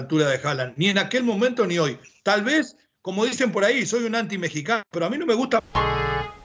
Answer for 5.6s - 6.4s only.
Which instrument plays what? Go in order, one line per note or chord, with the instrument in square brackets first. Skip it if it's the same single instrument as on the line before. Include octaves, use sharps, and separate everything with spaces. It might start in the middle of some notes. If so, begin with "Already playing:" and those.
[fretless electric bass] B1 [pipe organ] D3 A4 [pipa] G#3 C6 C#6 [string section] G#4